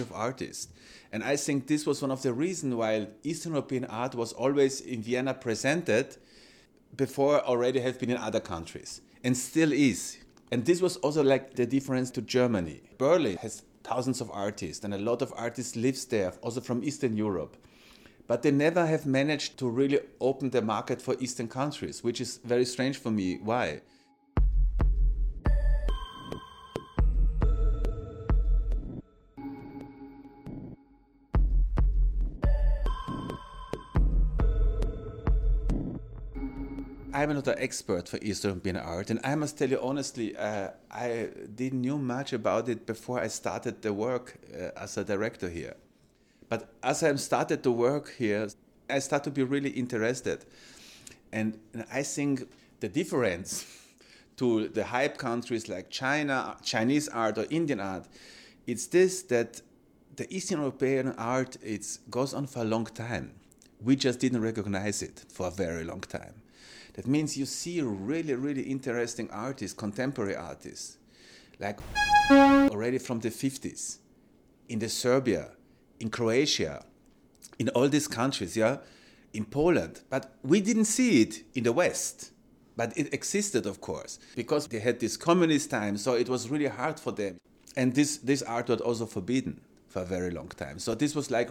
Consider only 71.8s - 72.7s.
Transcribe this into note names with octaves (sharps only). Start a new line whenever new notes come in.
G#5
C#4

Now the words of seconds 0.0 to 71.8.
of artists. And I think this was one of the reasons why Eastern European art was always in Vienna presented before already have been in other countries and still is. And this was also like the difference to Germany. Berlin has thousands of artists and a lot of artists lives there also from Eastern Europe but they never have managed to really open the market for Eastern countries, which is very strange for me. Why? I'm not an expert for Eastern European art, and I must tell you honestly, uh, I didn't know much about it before I started the work uh, as a director here. But as I started to work here, I started to be really interested. And, and I think the difference to the hype countries like China, Chinese art or Indian art, it's this that the Eastern European art it goes on for a long time. We just didn't recognize it for a very long time. That means you see really, really interesting artists, contemporary artists, like